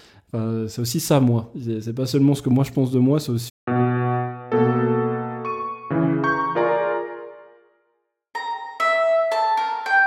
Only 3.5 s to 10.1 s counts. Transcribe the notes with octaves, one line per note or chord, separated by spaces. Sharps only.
B2
B2 A#3 A4
C#6 D#7
C#3 E3
A#5 C#6 G6
F4 G#4 A#4 D5 G#5 A#5
A#5
E5
A5
A#4
G5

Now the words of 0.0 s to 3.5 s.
Enfin, c'est aussi ça moi. C'est pas seulement ce que moi je pense de moi, c'est aussi.